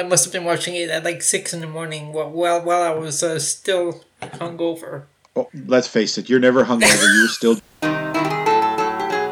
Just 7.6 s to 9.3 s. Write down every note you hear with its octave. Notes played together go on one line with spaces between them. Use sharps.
C3 D#3 G3 D#4
C3 D#3 G3 E4
G4
G#4
A2 F#3 A4
A4
A2 F#3 A4
G4
B2 F#3 G#4